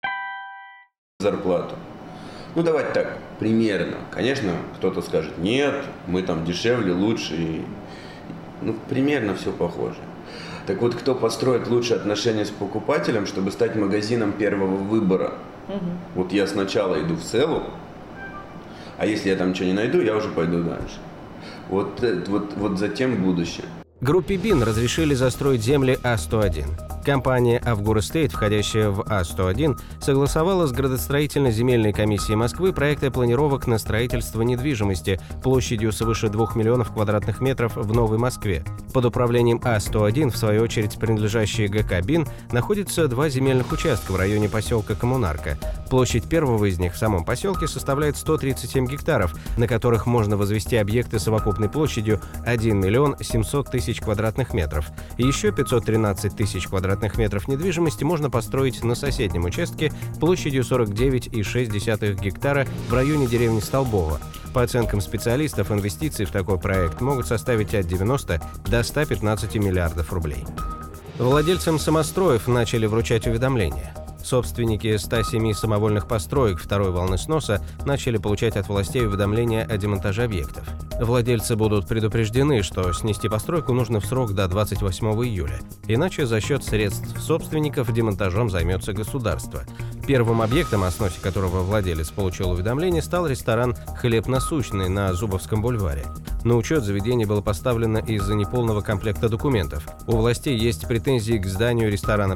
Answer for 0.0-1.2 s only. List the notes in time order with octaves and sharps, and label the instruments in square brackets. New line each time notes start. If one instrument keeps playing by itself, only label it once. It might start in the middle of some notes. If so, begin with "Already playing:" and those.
[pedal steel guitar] G5 B5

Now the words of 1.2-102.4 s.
зарплату. Ну, давайте так, примерно. Конечно, кто-то скажет, нет, мы там дешевле, лучше. И... Ну, примерно все похоже. Так вот, кто построит лучшие отношения с покупателем, чтобы стать магазином первого выбора? Угу. Вот я сначала иду в целу, а если я там ничего не найду, я уже пойду дальше. Вот, э, вот, вот затем будущее. Группе БИН разрешили застроить земли А-101. Компания «Авгур Стейт», входящая в А-101, согласовала с градостроительно-земельной комиссией Москвы проекты планировок на строительство недвижимости площадью свыше 2 миллионов квадратных метров в Новой Москве. Под управлением А-101, в свою очередь принадлежащие ГК «БИН», находятся два земельных участка в районе поселка Коммунарка. Площадь первого из них в самом поселке составляет 137 гектаров, на которых можно возвести объекты совокупной площадью 1 миллион 700 тысяч квадратных метров. Еще 513 тысяч квадратных квадратных метров недвижимости можно построить на соседнем участке площадью 49,6 гектара в районе деревни Столбово. По оценкам специалистов, инвестиции в такой проект могут составить от 90 до 115 миллиардов рублей. Владельцам самостроев начали вручать уведомления. Собственники 107 самовольных построек второй волны сноса начали получать от властей уведомления о демонтаже объектов. Владельцы будут предупреждены, что снести постройку нужно в срок до 28 июля, иначе за счет средств собственников демонтажом займется государство. Первым объектом, о сносе которого владелец получил уведомление, стал ресторан «Хлеб насущный» на Зубовском бульваре. На учет заведение было поставлено из-за неполного комплекта документов. У властей есть претензии к зданию ресторана